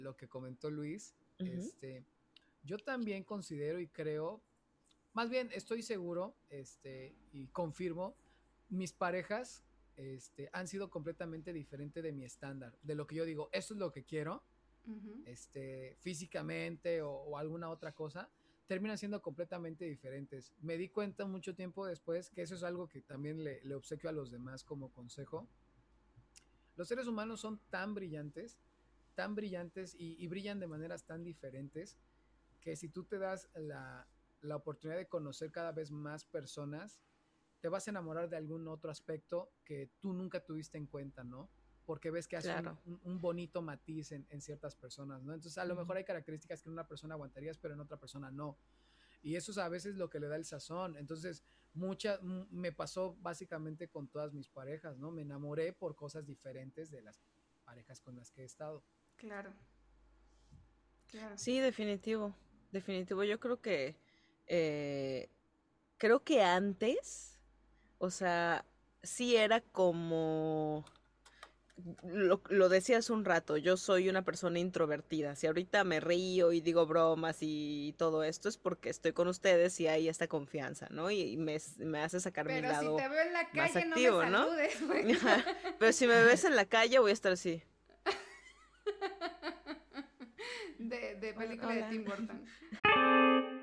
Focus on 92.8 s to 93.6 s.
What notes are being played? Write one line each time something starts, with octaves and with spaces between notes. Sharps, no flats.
C4 G#4 A4 D5